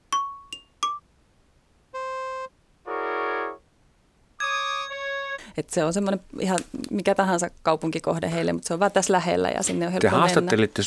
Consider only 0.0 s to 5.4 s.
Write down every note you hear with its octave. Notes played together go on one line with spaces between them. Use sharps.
C#6
F7
D6
C5
E4 F#4 G#4 A#4 C#5 D5
C#5 D6 D#6 G#6
C#5